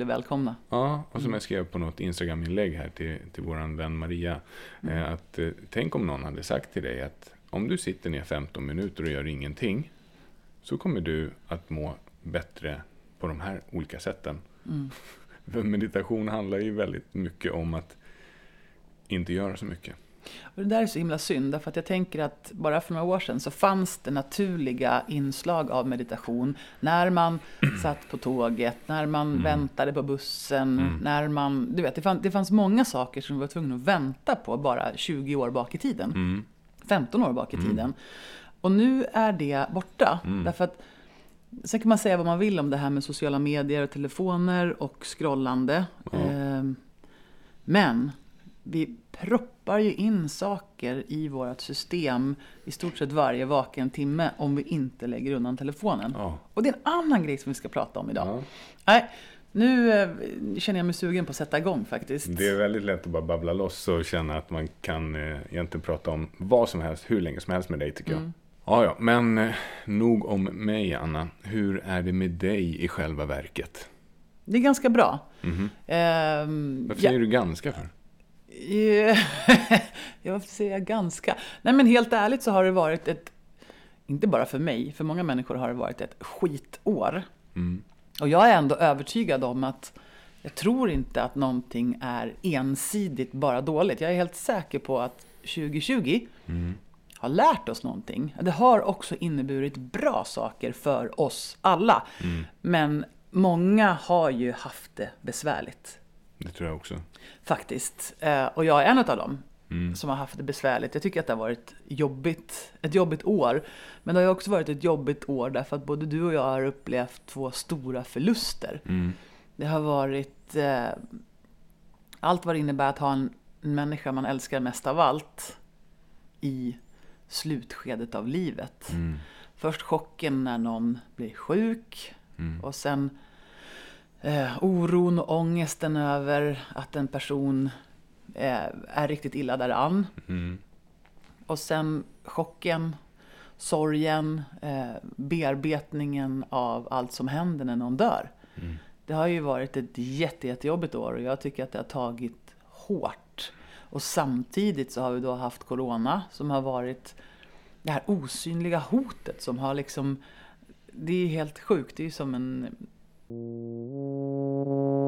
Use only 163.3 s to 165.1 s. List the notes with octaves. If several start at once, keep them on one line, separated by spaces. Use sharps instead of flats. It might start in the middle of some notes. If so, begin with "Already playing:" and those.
Already playing: A#2
C#3
C#3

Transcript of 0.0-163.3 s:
välkomna. Ja, och som jag skrev på något Instagram-inlägg här till, till vår vän Maria. Eh, att eh, tänk om någon hade sagt till dig att om du sitter ner 15 minuter och gör ingenting. Så kommer du att må bättre på de här olika sätten. För meditation handlar ju väldigt mycket om att inte göra så mycket. Och det där är så himla synd, därför att jag tänker att bara för några år sedan så fanns det naturliga inslag av meditation. När man satt på tåget, när man väntade på bussen, när man... Du vet, det fanns, det fanns många saker som vi var tvungna att vänta på bara 20 år bak i tiden. 15 år bak i tiden. Och nu är det borta. Därför att Sen kan man säga vad man vill om det här med sociala medier och telefoner och scrollande. Ehm, Men vi proppar ju in saker i vårt system i stort sett varje vaken timme om vi inte lägger undan telefonen. Ja. Och det är en annan grej som vi ska prata om idag. Ja. Nej, nu eh, känner jag mig sugen på att sätta igång faktiskt. Det är väldigt lätt att bara babbla loss och känna att man kan eh, egentligen prata om vad som helst, hur länge som helst med dig tycker jag. Ja, ja, men eh, nog om mig, Anna. Hur är det med dig i själva verket? Det är ganska bra. Mhm. Ehm, Varför ja- säger du ganska för? Ja, varför säger jag ganska? Nej men helt ärligt så har det varit ett, inte bara för mig, för många människor har det varit ett skitår. Mm. Och jag är ändå övertygad om att jag tror inte att någonting är ensidigt bara dåligt. Jag är helt säker på att 2020 Mm. har lärt oss någonting. Det har också inneburit bra saker för oss alla. Mm. Men många har ju haft det besvärligt. Det tror jag också. Faktiskt. Eh, Och jag är en av dem Mm. som har haft det besvärligt. Jag tycker att det har varit jobbigt, ett jobbigt år. Men det har också varit ett jobbigt år därför att både du och jag har upplevt två stora förluster. Mm. Det har varit eh, allt vad det innebär att ha en människa man älskar mest av allt i slutskedet av livet. Mm. Först chocken när någon blir sjuk Mm. och sen eh, oron och ångesten över att en person eh, är riktigt illa däran. Mm. Och sen chocken, sorgen, eh, bearbetningen av allt som händer när någon dör. Mm. Det har ju varit ett jätte, jättejobbigt år och jag tycker att det har tagit hårt. Och samtidigt så har vi då haft corona som har varit det här osynliga hotet som har liksom... Det är helt sjukt, det är ju som en